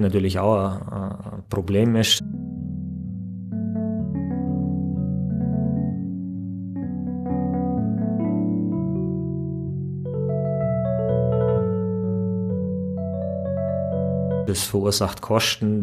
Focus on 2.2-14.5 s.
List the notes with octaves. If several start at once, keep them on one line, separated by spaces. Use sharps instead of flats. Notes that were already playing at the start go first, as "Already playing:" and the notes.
Already playing: E2 D3 F#3 G#3
B3
E2 D3 F#3
G#2 F#3
G#2 F#3 A3
A3
E2 D3 F#3
C#4
B3
E2 D3 F#3
E2 C#3 F#3
A3
E2 C#3 F#3 B3
A3
B3
C#4
G#2 F#3
G#2 F#3
C#4
E2 D3 F#3 B3
B3
B3
E2 D3 F#3 C#4
B3
A2 A3
F#3
B3
A3
E4
A2 F#3 D4
E2 C#3 F#3 E4
F#4
E2 C#3 F#3
F#2 C#3 F#3
B4
F#2 C#3 F#3 A4
E5
E5
E2 B2 F#3 E5
C#5
A4
E2 B2 F#3 B4
A4
B4
A4
G#2 F#3
G#2 F#3
F#2 D3 F#3 B4
F#2 D3 F#3 E5
C#5
D5
F#2 C#3 F#3 C#5
E5
D5
F#2 C#3 F#3 B4
B4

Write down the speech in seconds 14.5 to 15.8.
Das verursacht Kosten.